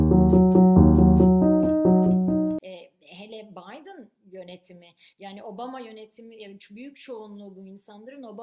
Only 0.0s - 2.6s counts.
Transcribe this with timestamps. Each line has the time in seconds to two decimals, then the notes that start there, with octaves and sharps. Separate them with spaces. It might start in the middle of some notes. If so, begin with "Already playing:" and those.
Already playing: D#2
0.11 F#3
0.33 F#3
0.55 F#3
0.76 D#2
0.98 F#3
1.20 F#3
1.42 D#4
1.63 D#4
1.85 F#3
2.06 F#3
2.28 D#4